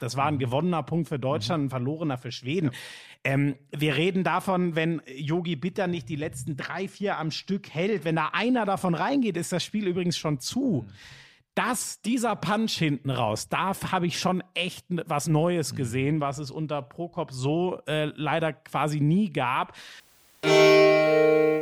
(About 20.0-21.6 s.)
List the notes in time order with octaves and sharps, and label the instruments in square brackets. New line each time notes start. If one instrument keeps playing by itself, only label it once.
[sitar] D#3 A3 [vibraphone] G4 D#5
[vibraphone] A4 A#4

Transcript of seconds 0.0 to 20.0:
Das war ein gewonnener Punkt für Deutschland, ein verlorener für Schweden. Ähm, wir reden davon, wenn Yogi Bitter nicht die letzten drei, vier am Stück hält, wenn da einer davon reingeht, ist das Spiel übrigens schon zu. Das, dieser Punch hinten raus, da habe ich schon echt was Neues gesehen, was es unter Prokop so äh, leider quasi nie gab.